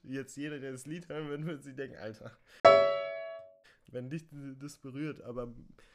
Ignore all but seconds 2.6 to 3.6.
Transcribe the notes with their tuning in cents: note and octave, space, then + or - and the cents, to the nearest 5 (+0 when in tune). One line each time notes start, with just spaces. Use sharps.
C#5 +25 E5 +0